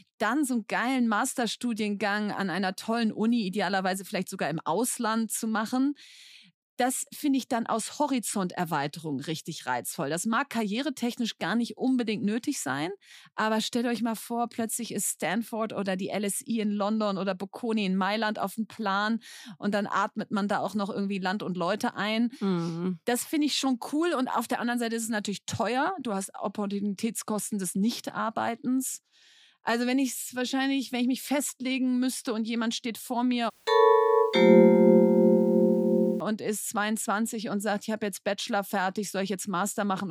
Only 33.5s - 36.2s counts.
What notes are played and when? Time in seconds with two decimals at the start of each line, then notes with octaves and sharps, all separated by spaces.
33.67 A4 A#4 C#5 A5 B5 C#6
34.33 F#3 A3 A#3 F4 G4 C5